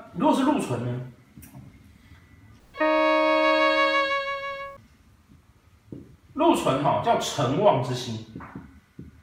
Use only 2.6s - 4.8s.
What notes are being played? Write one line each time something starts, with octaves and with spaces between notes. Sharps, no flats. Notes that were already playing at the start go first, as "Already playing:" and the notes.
D#4 C#5